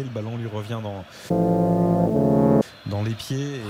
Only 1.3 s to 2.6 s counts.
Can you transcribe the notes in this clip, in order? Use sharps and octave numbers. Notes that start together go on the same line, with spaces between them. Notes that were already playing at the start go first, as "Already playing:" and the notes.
Already playing: A1 A2 F3
D#2 C#3 F3 A3